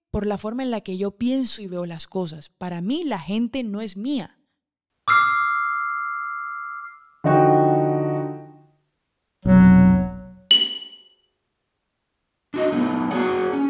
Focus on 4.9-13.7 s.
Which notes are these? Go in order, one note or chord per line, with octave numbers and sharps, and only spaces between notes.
D6 E6 F6 C7
D3 F3 D#4 F#4 G5
F1 B1 F#3
F#7
D4 F#4 D#5
A3 B3 D#4
F#4 G#4 C#5 F#5
C#4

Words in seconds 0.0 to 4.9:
Por la forma en la que yo pienso y veo las cosas. Para mí la gente no es mía.